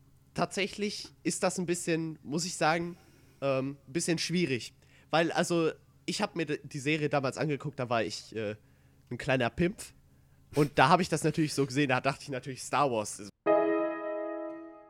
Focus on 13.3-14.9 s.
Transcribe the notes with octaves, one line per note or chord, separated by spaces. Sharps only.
E4 G#4 D#5 E5